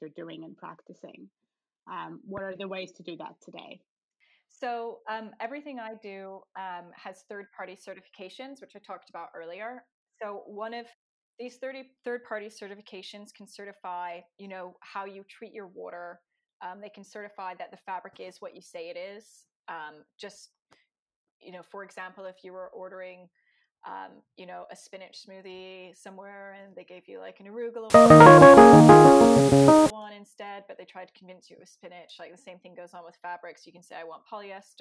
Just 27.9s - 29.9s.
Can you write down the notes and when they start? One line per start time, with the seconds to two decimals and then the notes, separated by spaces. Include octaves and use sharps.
27.94 A#3 D#5
28.10 D#3 D#5
28.20 A#4
28.26 F4 C#5
28.41 C#4 C#5
28.57 A#3 G#4
28.73 D#3
28.89 F4 G#4
29.05 C#4
29.21 A#3
29.36 C#3
29.52 C#3
29.68 D#4